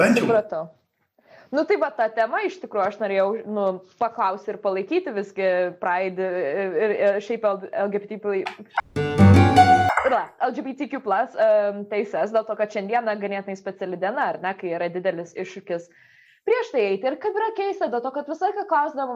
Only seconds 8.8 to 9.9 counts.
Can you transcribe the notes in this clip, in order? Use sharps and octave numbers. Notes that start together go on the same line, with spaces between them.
D3
G2 A#2 F#3
C#4 F4 G5
F5 F#5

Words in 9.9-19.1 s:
LGBTQ plus um, teises, dėl to, kad šiandieną ganėtinai speciali diena, ar ne, kai yra didelis iššūkis prieš tai eiti. Ir kaip yra keista, dėl to, kad visą laiką klausdavo